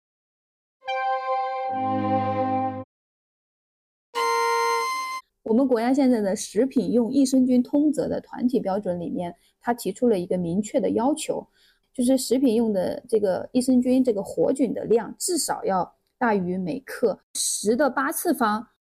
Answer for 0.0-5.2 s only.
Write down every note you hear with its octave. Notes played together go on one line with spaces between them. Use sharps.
C5 G5
G#2 C4
A#4 C6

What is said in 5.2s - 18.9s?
我们国家现在的食品用益生菌通则的团体标准里面，它提出了一个明确的要求，就是食品用的这个益生菌这个活菌的量至少要大于每克十的八次方